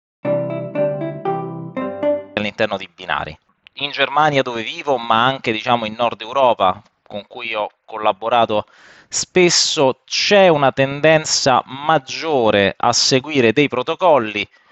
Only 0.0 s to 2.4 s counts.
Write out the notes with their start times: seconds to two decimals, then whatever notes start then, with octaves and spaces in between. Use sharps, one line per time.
0.25 C2 C3 E3 G3 D4
0.50 E4
0.75 D2 C3 G3 D4
1.01 E4
1.25 C2 C3 E3 G4
1.77 G2 G3 C4
2.03 D4